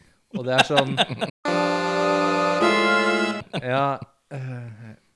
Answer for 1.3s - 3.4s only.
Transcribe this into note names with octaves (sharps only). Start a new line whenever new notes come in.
G2 F3 G3 D4 D#6
A2 G#3 F4 E5 E6